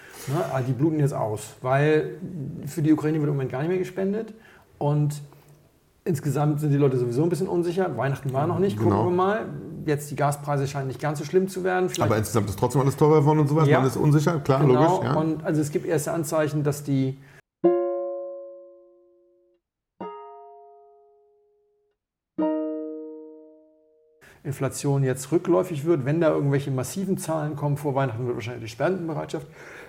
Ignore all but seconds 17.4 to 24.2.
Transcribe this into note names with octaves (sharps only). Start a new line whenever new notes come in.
F4 C#5 F5
G#4 F5 A#5
D#4 A#4 D#5 A#5